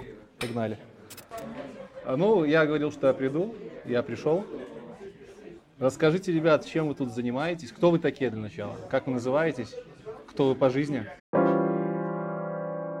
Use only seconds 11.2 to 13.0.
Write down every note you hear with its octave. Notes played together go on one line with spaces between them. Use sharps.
E3 G3 C#4 F4 C5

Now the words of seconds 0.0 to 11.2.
Погнали. А, Ну, я говорил, что я приду. Я пришел. Расскажите, ребят, чем вы тут занимаетесь? Кто вы такие для начала? Как вы называетесь? Кто вы по жизни?